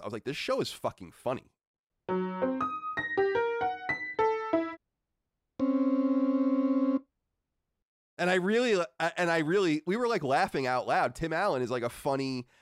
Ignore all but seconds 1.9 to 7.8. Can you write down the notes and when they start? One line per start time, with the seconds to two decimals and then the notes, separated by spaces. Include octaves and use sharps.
2.09 F#3
2.42 C4
2.61 D#6
2.97 A#6
3.17 G4
3.35 A#4
3.61 F#5
3.89 B6
4.19 A4
4.53 E4
5.60 C4 C#4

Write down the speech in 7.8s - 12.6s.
And I really uh, and I really we were like laughing out loud. Tim Allen is like a funny